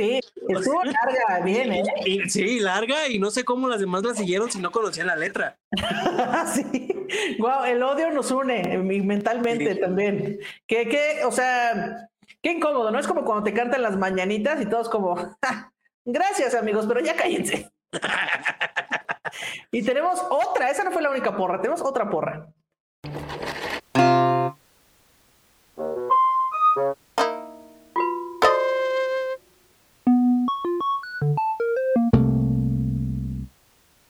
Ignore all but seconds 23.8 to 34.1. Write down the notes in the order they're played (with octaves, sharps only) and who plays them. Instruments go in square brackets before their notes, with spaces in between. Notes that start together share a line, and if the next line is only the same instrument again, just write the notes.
[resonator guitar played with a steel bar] C3 F4
[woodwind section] D#2
B2
C6
D#6
C#3
[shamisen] A#3 D#4 E4
[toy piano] F4 F#4 B4
[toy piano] F#4 [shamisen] A4 D5 D#5 [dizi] C5
[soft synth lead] B3
C#6
F4
C#6
F#6
D3
A5
A#4
C5
A#3
[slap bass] C2 C3 A3 A#3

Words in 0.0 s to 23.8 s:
Sí, estuvo larga, bien, ¿eh? Y- sí, larga, y no sé cómo las demás la siguieron si no conocían la letra. sí. Wow, el odio nos une mentalmente también. Que, que, o sea, qué incómodo, ¿no? Es como cuando te cantan las mañanitas y todos como, "Ja, gracias amigos, pero ya cállense. y tenemos otra, esa no fue la única porra, tenemos otra porra.